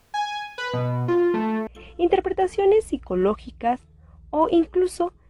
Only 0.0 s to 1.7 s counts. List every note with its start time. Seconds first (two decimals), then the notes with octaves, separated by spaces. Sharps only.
0.14 G#5
0.58 B4
0.73 B2
1.08 F4
1.34 A3